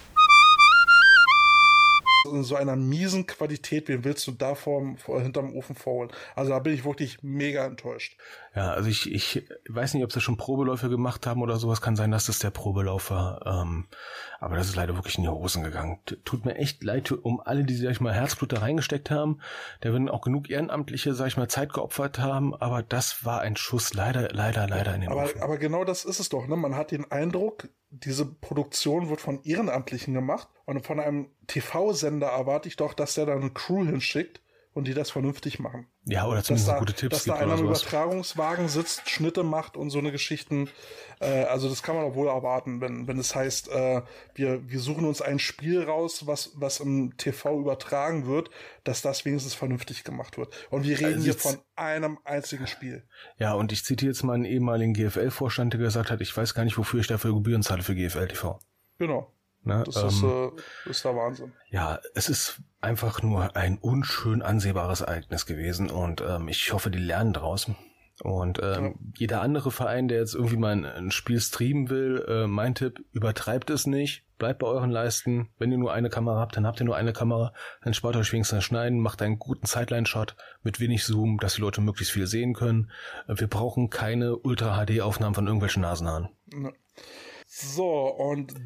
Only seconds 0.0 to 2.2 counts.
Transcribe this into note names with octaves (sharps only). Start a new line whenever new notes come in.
D#6
D6
D#6
D6
D#6
F6
F6
G6
F6
C6
D6
C6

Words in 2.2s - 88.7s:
in so einer miesen Qualität, wen willst du da vor, vor, hinterm Ofen vorholen? Also da bin ich wirklich mega enttäuscht. Ja, also ich, ich weiß nicht, ob sie schon Probeläufe gemacht haben oder sowas. Kann sein, dass das der Probelauf war. Ähm, aber das ist leider wirklich in die Hosen gegangen. Tut mir echt leid um alle, die, sag ich mal, Herzblut da reingesteckt haben. Da würden auch genug Ehrenamtliche, sag ich mal, Zeit geopfert haben. Aber das war ein Schuss leider, leider, leider in den aber, Ofen. Aber genau das ist es doch. Ne? Man hat den Eindruck, diese Produktion wird von Ehrenamtlichen gemacht und von einem TV-Sender erwarte ich doch, dass der da eine Crew hinschickt und die das vernünftig machen. Ja, oder zumindest da, gute Tipps Dass da einer im Übertragungswagen sitzt, Schnitte macht und so eine Geschichten. Äh, also das kann man doch wohl erwarten, wenn, wenn es heißt, äh, wir, wir suchen uns ein Spiel raus, was, was im TV übertragen wird, dass das wenigstens vernünftig gemacht wird. Und wir reden also hier von einem einzigen Spiel. Ja, und ich zitiere jetzt mal einen ehemaligen GFL-Vorstand, der gesagt hat, ich weiß gar nicht, wofür ich dafür Gebühren zahle für GFL TV. Genau. Ne? Das ist, ähm, äh, ist der Wahnsinn. Ja, es ist einfach nur ein unschön ansehbares Ereignis gewesen und ähm, ich hoffe, die lernen draußen. Und ähm, ja. jeder andere Verein, der jetzt irgendwie mal ein, ein Spiel streamen will, äh, mein Tipp, übertreibt es nicht, bleibt bei euren Leisten. Wenn ihr nur eine Kamera habt, dann habt ihr nur eine Kamera, dann spart euch wenigstens das Schneiden, macht einen guten Sideline-Shot mit wenig Zoom, dass die Leute möglichst viel sehen können. Wir brauchen keine Ultra-HD-Aufnahmen von irgendwelchen Nasenhaaren. Ja. So, und